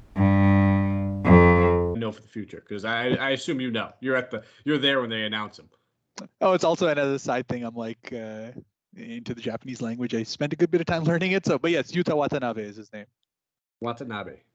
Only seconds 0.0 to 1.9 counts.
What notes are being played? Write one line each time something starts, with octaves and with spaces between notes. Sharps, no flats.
G2
F2